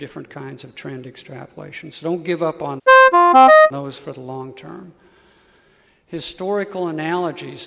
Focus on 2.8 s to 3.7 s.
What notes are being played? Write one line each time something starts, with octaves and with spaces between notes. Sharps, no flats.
C5
F4
C4
D#5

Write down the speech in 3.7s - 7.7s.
those for the long term. Historical Analogies,